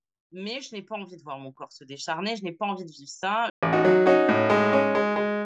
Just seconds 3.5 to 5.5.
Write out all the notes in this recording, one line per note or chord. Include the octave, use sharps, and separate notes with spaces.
A1
D#4 F#4
F#3
C#4 D#4 F#4
A2
G#3
C#4
G#3
G#3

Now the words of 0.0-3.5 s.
Mais je n'ai pas envie de voir mon corps se décharner, je n'ai pas envie de vivre ça.